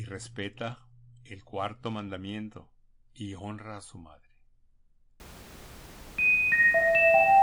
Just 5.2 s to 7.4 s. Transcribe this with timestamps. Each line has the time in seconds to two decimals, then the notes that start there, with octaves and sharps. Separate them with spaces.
6.18 D#7
6.52 A#6
6.74 E5
6.95 E7
7.14 G5